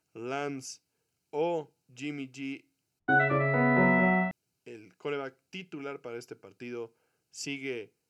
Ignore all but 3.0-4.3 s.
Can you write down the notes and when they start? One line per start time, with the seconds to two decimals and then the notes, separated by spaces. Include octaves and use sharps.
3.08 C#3 F#5
3.19 E5
3.29 C#3 D5
3.39 E5
3.54 B3
3.76 F#3
3.99 F#3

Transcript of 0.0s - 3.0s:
Lance o Jimmy G